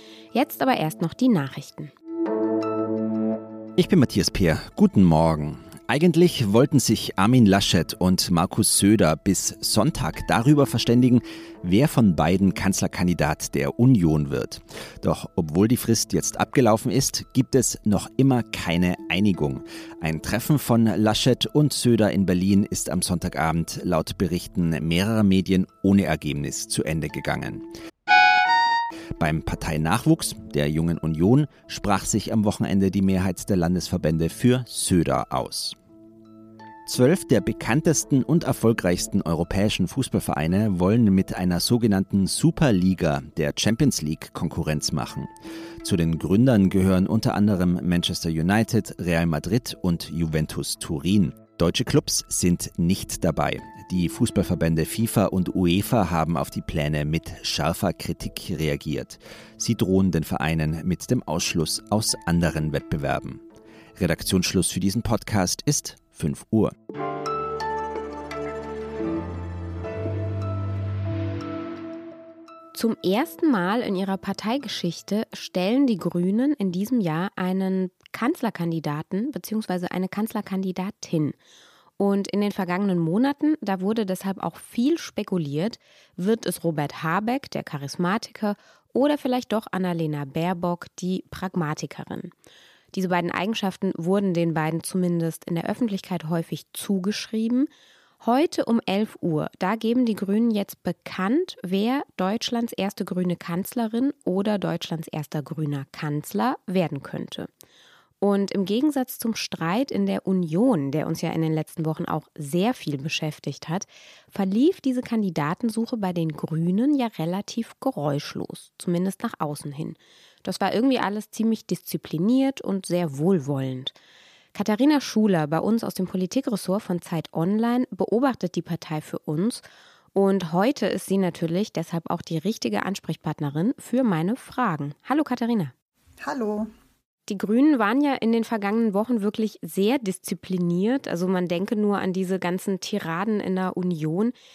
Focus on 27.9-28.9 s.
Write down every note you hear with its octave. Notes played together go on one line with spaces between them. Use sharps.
F#5 G#5
A#5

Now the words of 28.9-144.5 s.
Beim Parteinachwuchs der Jungen Union sprach sich am Wochenende die Mehrheit der Landesverbände für Söder aus. Zwölf der bekanntesten und erfolgreichsten europäischen Fußballvereine wollen mit einer sogenannten Superliga der Champions League Konkurrenz machen. Zu den Gründern gehören unter anderem Manchester United, Real Madrid und Juventus Turin. Deutsche Clubs sind nicht dabei. Die Fußballverbände FIFA und UEFA haben auf die Pläne mit scharfer Kritik reagiert. Sie drohen den Vereinen mit dem Ausschluss aus anderen Wettbewerben. Redaktionsschluss für diesen Podcast ist 5 Uhr. Zum ersten Mal in ihrer Parteigeschichte stellen die Grünen in diesem Jahr einen Kanzlerkandidaten bzw. eine Kanzlerkandidatin. Und in den vergangenen Monaten, da wurde deshalb auch viel spekuliert, wird es Robert Habeck, der Charismatiker, oder vielleicht doch Annalena Baerbock, die Pragmatikerin. Diese beiden Eigenschaften wurden den beiden zumindest in der Öffentlichkeit häufig zugeschrieben. Heute um 11 Uhr, da geben die Grünen jetzt bekannt, wer Deutschlands erste grüne Kanzlerin oder Deutschlands erster grüner Kanzler werden könnte. Und im Gegensatz zum Streit in der Union, der uns ja in den letzten Wochen auch sehr viel beschäftigt hat, verlief diese Kandidatensuche bei den Grünen ja relativ geräuschlos, zumindest nach außen hin. Das war irgendwie alles ziemlich diszipliniert und sehr wohlwollend. Katharina Schuler bei uns aus dem Politikressort von Zeit Online beobachtet die Partei für uns und heute ist sie natürlich deshalb auch die richtige Ansprechpartnerin für meine Fragen. Hallo Katharina. Hallo. Die Grünen waren ja in den vergangenen Wochen wirklich sehr diszipliniert. Also man denke nur an diese ganzen Tiraden in der Union.